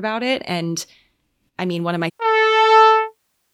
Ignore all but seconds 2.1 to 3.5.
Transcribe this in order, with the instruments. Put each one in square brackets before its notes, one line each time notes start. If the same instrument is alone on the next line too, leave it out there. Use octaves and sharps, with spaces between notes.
[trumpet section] A4